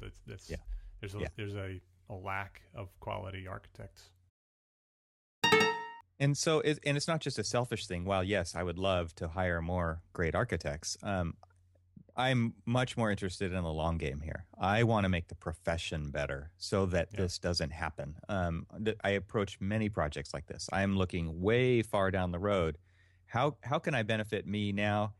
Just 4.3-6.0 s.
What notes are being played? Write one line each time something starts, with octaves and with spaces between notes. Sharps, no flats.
A#5
A4
A#5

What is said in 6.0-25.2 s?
And so, it, and it's not just a selfish thing. While yes, I would love to hire more great architects, um, I'm much more interested in the long game here. I want to make the profession better so that yeah. this doesn't happen. Um, I approach many projects like this. I'm looking way far down the road. How how can I benefit me now?